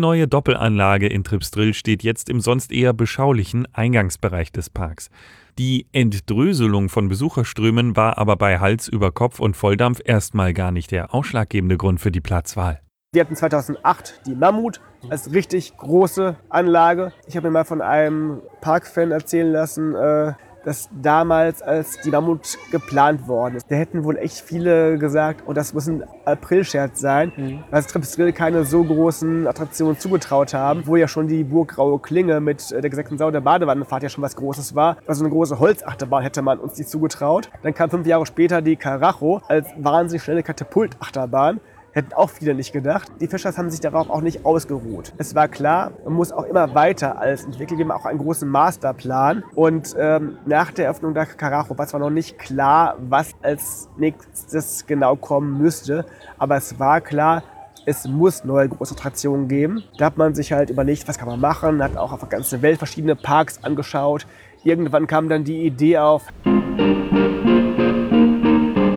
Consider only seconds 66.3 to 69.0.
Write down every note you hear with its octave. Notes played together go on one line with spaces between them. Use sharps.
G#3 C4 F4
G3 D4 G4 A#4
G3 D4 G4 A#4
A#3 F4 G#4 C5
A#3 F4 G#4 C5
A#3 D#4 A#4
A#3 D#4 A#4
G3 D4 G#4 C5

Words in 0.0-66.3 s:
neue Doppelanlage in Tripsdrill steht jetzt im sonst eher beschaulichen Eingangsbereich des Parks. Die Entdröselung von Besucherströmen war aber bei Hals über Kopf und Volldampf erstmal gar nicht der ausschlaggebende Grund für die Platzwahl. Wir hatten 2008 die Mammut als richtig große Anlage. Ich habe mir mal von einem Parkfan erzählen lassen, äh, dass damals, als die Mammut geplant worden ist, da hätten wohl echt viele gesagt, oh, das muss ein April-Scherz sein, mhm. weil Tripsdrill keine so großen Attraktionen zugetraut haben, wo ja schon die Burggraue Klinge mit äh, der gesenkten Sau der Badewannenfahrt ja schon was Großes war. Also eine große Holzachterbahn hätte man uns nicht zugetraut. Dann kam fünf Jahre später die Carajo als wahnsinnig schnelle Katapultachterbahn Hätten auch viele nicht gedacht. Die Fischers haben sich darauf auch nicht ausgeruht. Es war klar, man muss auch immer weiter als entwickeln. Wir haben auch einen großen Masterplan. Und ähm, nach der Eröffnung der Carajo war zwar noch nicht klar, was als nächstes genau kommen müsste, aber es war klar, es muss neue große Attraktionen geben. Da hat man sich halt überlegt, was kann man machen, hat auch auf der ganzen Welt verschiedene Parks angeschaut, Irgendwann kam dann die Idee auf,